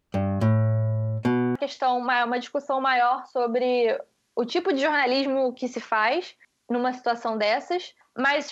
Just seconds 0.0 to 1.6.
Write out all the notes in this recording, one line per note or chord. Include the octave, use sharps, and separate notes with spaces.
G2
A2
B2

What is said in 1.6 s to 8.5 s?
questão, uma, uma discussão maior sobre o tipo de jornalismo que se faz numa situação dessas, mas